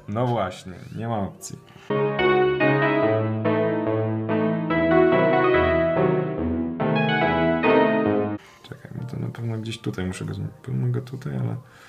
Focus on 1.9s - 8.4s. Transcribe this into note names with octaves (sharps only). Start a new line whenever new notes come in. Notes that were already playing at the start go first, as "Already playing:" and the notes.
Already playing: C#3 G#3 C#4 D#4 C#5 D#5
C#2 F#4 F#5
C#3 G#3 D#4 D#5
E4 E5
A2
E3 A3 D#4
A2
E3 A3 D#4
E2 E4 E5
F#4 F#5
C3 D#3 F#3 E4 E5
F#4 F#5
D#5
E2 E4 E5
C3 D#3 F#3
E2
C3 D#3 A3
G#5
F#5
E2 E4 E5
C3 D#3 A3 D#4 D#5
G#2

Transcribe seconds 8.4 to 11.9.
Czekaj, no to na pewno gdzieś tutaj muszę go zmienić. Pewno go tutaj, ale